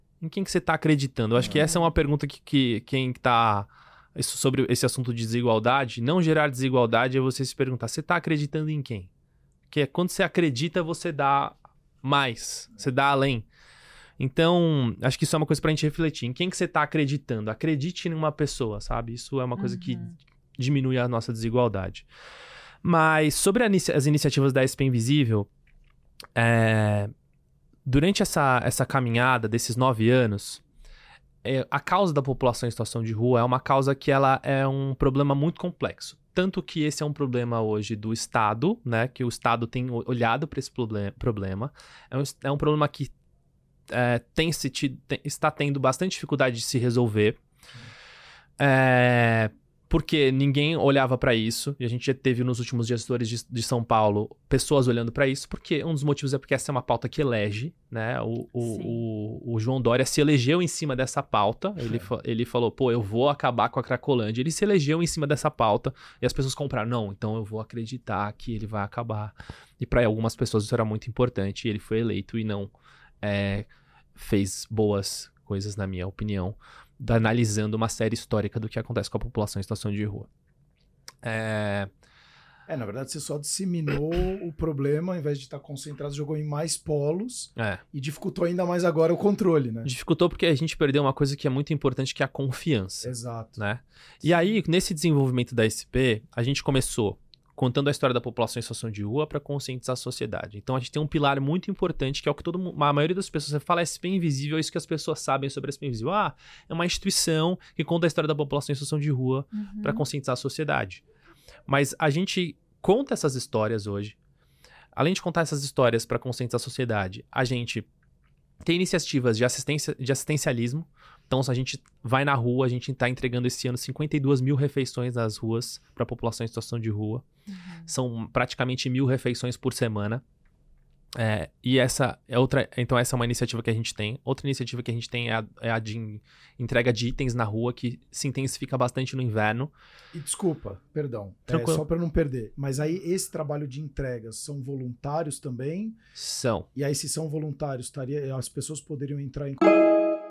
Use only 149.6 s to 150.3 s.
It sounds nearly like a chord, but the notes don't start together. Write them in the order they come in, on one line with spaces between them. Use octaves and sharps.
E4 G#4 D#5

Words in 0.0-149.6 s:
Em quem que você tá acreditando? Eu acho que essa é uma pergunta que, que quem tá. Isso, sobre esse assunto de desigualdade, não gerar desigualdade é você se perguntar: você tá acreditando em quem? Que é quando você acredita, você dá mais, você dá além. Então, acho que isso é uma coisa pra gente refletir. Em quem que você tá acreditando? Acredite em uma pessoa, sabe? Isso é uma coisa que Uhum. diminui a nossa desigualdade. Mas sobre a inici- as iniciativas da SP Invisível, é, durante essa, essa caminhada desses nove anos, é, a causa da população em situação de rua é uma causa que ela é um problema muito complexo. Tanto que esse é um problema hoje do Estado, né? Que o Estado tem olhado para esse proble- problema. É um, é um problema que é, tem se tido- tem- está tendo bastante dificuldade de se resolver. É, porque ninguém olhava para isso, e a gente já teve nos últimos gestores de, de São Paulo pessoas olhando para isso, porque um dos motivos é porque essa é uma pauta que elege, né? O, o, o, o João Dória se elegeu em cima dessa pauta, ele, fa- ele falou, pô, eu vou acabar com a Cracolândia, ele se elegeu em cima dessa pauta, e as pessoas compraram, não, então eu vou acreditar que ele vai acabar. E para algumas pessoas isso era muito importante, e ele foi eleito e não é, fez boas coisas, na minha opinião analisando uma série histórica do que acontece com a população em situação de rua. É, É, na verdade, você só disseminou o problema, ao invés de estar concentrado, jogou em mais polos é, e dificultou ainda mais agora o controle, né? dificultou porque a gente perdeu uma coisa que é muito importante, que é a confiança, Exato. né? E aí, nesse desenvolvimento da SP, a gente começou contando a história da população em situação de rua para conscientizar a sociedade. Então, a gente tem um pilar muito importante, que é o que todo mundo, a maioria das pessoas fala SP Invisível, é isso que as pessoas sabem sobre a SP Invisível. Ah, é uma instituição que conta a história da população em situação de rua Uhum. para conscientizar a sociedade. Mas a gente conta essas histórias hoje. além de contar essas histórias para conscientizar a sociedade, a gente tem iniciativas de, assistência, de assistencialismo. Então, se a gente vai na rua, a gente está entregando esse ano 52 mil refeições nas ruas para a população em situação de rua. Uhum. São praticamente mil refeições por semana. É, e essa é outra. Então, essa é uma iniciativa que a gente tem. Outra iniciativa que a gente tem é a, é a de entrega de itens na rua, que se intensifica bastante no inverno. E desculpa, perdão. É, só para não perder. Mas aí, esse trabalho de entregas são voluntários também? São. E aí, se são voluntários, estaria, as pessoas poderiam entrar em.